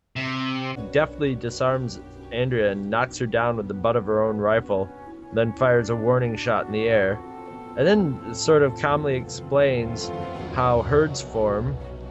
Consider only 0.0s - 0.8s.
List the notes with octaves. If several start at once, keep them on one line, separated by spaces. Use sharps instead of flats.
C3